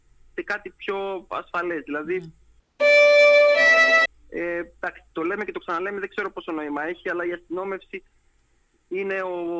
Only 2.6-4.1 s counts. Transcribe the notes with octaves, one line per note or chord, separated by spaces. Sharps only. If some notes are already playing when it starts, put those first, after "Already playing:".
D5
E5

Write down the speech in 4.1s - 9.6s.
ε, εντάξει, το λέμε και το ξαναλέμε, δεν ξέρω πόσο νόημα έχει, αλλά η αστυνόμευση είναι ο